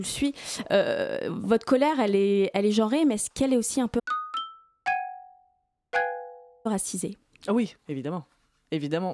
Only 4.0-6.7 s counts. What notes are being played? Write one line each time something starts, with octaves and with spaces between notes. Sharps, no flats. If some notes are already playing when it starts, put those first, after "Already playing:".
D#6 F#6
E6 G7
F#5 G5 G#6 D#7
B4 F5 G5 G#5 F#6 G#6